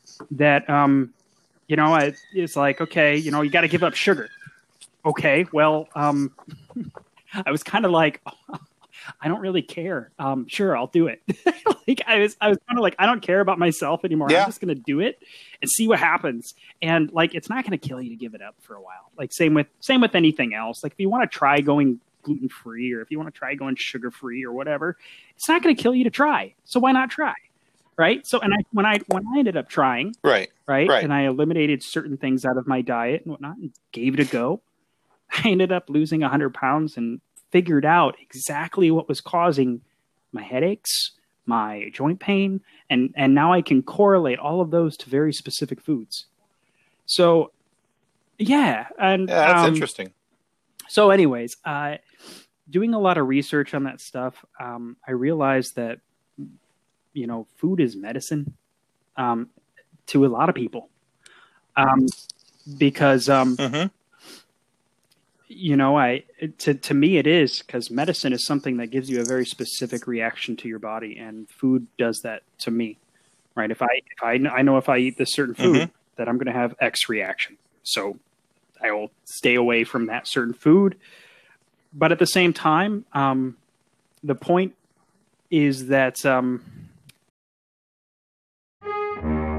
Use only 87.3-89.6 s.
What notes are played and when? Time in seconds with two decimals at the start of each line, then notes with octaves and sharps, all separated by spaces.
88.84 G#4
89.21 D#2